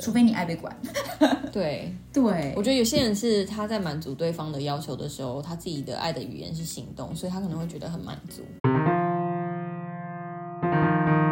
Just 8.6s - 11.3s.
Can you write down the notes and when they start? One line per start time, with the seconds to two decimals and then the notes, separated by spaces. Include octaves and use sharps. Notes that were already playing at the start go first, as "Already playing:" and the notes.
8.64 C3
8.75 D#3
8.86 F3
10.62 F3
10.72 D#3
10.82 F3
11.07 D#3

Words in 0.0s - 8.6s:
除非你爱被管。对，对我觉得有些人是他在满足对方的要求的时候，他自己的爱的语言是行动，所以他可能会觉得很满足。